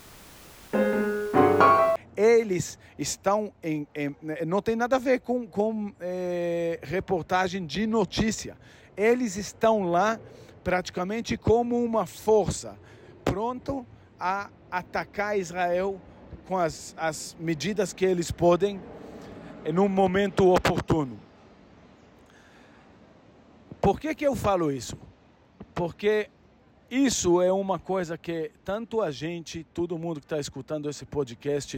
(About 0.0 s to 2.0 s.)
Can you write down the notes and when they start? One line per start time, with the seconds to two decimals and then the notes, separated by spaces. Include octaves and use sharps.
0.73 G#3 C5
0.93 G#3
1.33 G2 D3 F#3 G#4 F#5 C6
1.60 E5 G5 C6 C#6 D#6 F6
1.78 E5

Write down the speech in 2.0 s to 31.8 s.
Eles estão em. em não tem nada a ver com, com é, reportagem de notícia. Eles estão lá praticamente como uma força, pronto a atacar Israel com as, as medidas que eles podem em um momento oportuno. Por que, que eu falo isso? Porque isso é uma coisa que tanto a gente, todo mundo que está escutando esse podcast,